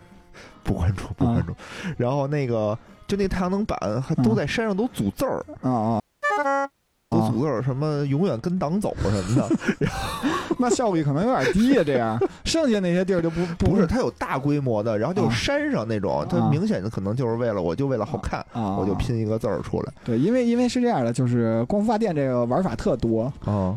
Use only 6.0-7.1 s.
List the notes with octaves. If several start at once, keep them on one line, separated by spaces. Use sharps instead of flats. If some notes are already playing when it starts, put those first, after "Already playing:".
D5
G#4
D4
C#4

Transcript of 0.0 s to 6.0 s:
不关注不关注，然后那个就那太阳能板还都在山上都组字儿，啊！